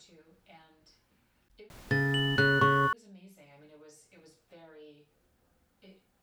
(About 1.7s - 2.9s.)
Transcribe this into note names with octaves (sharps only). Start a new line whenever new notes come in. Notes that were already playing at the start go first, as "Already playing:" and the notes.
C#3 A6
F#7
C#3 F#6
C#3 C#6